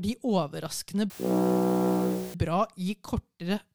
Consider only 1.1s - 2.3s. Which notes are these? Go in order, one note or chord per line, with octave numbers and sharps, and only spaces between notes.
B1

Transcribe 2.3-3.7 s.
bra i kortere,